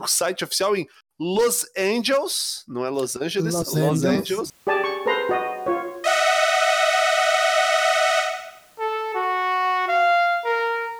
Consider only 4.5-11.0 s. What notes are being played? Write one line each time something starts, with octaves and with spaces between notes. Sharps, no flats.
G4 G#4 D5 G#5 A5
C#6
G#4 A4 B4 C5 A#5 C6
F#4 D#5
F4 C#5
D#5 E5 F#5
A4
F#4
F5
A#4